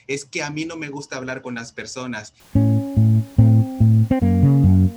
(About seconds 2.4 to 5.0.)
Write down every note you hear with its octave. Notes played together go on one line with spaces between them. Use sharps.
A2 C#4
A2
A2 C4
A2
C4
F#2 A#3
C#3
F#2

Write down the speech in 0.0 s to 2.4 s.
Es que a mí no me gusta hablar con las personas.